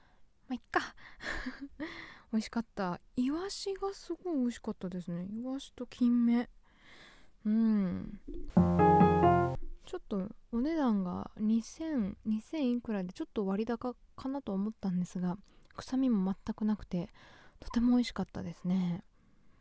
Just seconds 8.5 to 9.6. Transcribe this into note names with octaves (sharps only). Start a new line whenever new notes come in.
F2
D#3 G#4 G#5
F2 G#4 G#5
C3 F4 F5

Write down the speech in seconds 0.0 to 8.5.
あいっか。美味しかった。イワシがすごい美味しかったですね。イワシと金目うん。